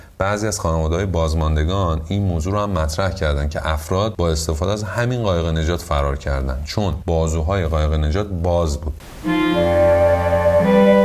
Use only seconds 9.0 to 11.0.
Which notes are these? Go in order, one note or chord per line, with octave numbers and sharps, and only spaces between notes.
F3 D#4 F4
F2 D5
G3 B4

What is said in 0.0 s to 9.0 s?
بعضی از خانواده بازماندگان این موضوع رو هم مطرح کردند که افراد با استفاده از همین قایق نجات فرار کردند چون بازوهای قایق نجات باز بود.